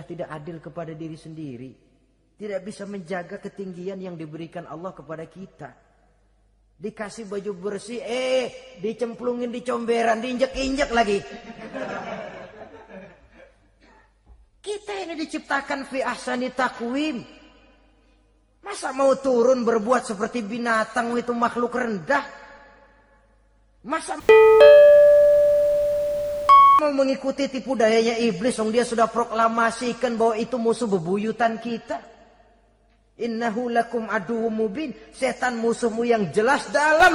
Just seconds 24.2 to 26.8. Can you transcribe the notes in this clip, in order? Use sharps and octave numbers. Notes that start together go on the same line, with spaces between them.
A4
D5
C#6